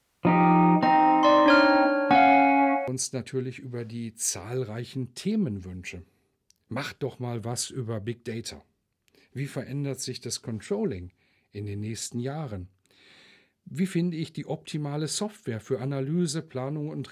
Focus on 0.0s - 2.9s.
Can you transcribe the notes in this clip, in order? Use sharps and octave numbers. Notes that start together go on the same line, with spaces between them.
F3 D#4 G4
C4 D#4 A#5
D5 C6
D4 C#5 F6
C#4 F5 F#5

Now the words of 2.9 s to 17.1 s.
uns natürlich über die zahlreichen Themenwünsche. Macht doch mal was über Big Data. Wie verändert sich das Controlling in den nächsten Jahren? Wie finde ich die optimale Software für Analyse, Planung und